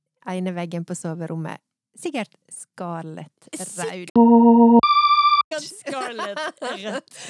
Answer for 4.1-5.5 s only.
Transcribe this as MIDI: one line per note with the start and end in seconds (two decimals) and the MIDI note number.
4.16 4.79 58
4.83 5.41 86